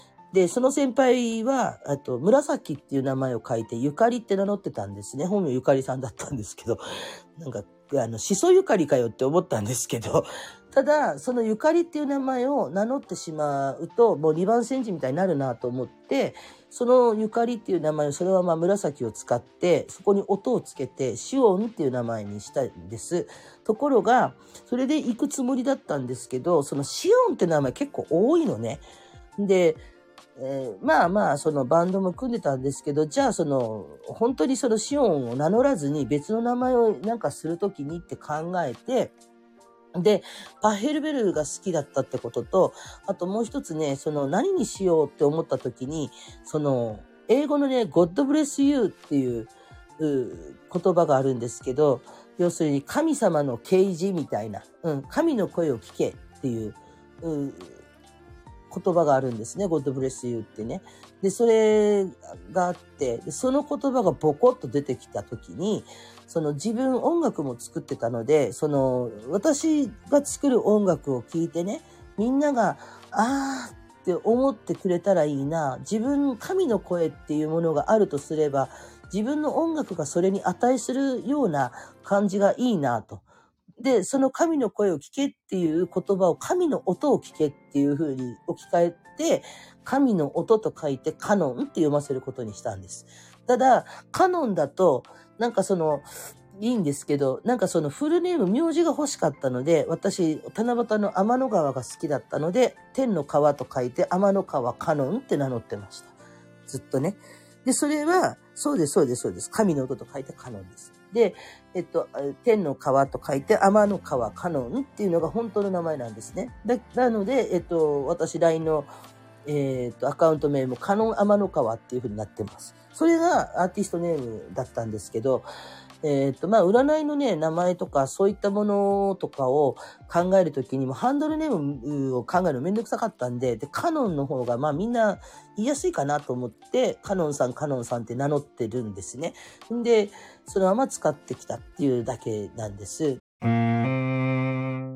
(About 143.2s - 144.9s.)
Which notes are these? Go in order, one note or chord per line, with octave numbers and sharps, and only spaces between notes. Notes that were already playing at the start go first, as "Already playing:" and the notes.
A#2
C3